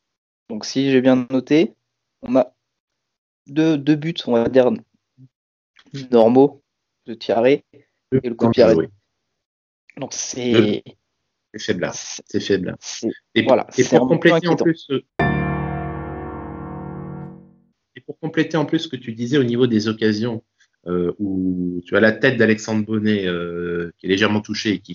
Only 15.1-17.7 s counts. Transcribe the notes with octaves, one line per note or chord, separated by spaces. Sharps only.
F#1 D2 F#3 F5 A6 D7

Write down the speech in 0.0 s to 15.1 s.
Donc si j'ai bien noté, on a deux, deux buts, on va dire, normaux de Thierry et le coup de Donc c'est. faible. C'est faible. Et, voilà, pour compléter en plus,